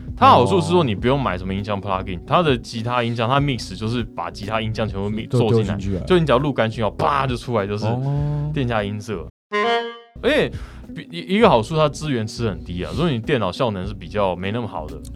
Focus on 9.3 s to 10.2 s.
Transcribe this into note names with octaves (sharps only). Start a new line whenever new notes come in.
G#3
A#3